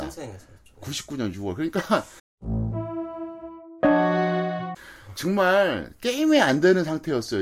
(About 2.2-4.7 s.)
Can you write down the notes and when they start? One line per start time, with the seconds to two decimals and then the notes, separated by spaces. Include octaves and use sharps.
2.41 A1
2.75 E4
3.83 F3 D4 F#4 C#5 D#5 F#5 G#6